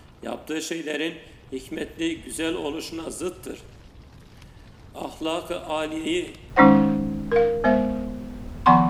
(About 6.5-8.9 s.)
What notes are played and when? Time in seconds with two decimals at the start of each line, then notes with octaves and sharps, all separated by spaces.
6.56 D#3 G#3 C#4 D#4 C5 F#5
7.32 A#4 F5
7.64 G#3 B3 C5 E5
8.66 D#3 F3 B3 F#5 B5 C6